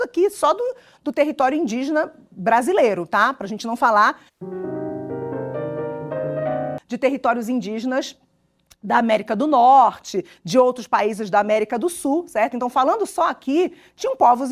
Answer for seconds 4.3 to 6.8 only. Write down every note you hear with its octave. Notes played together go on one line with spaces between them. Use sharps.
F#3 G4
F#4
C3 D#4 G4
D#4 G4
C3
C3 G4 A#4
A#4
C3 A4 C5
D#3 A#4 D5
C4 A#4 D5
D3
C5 D#5
D3
D#5
C4 D5 F#5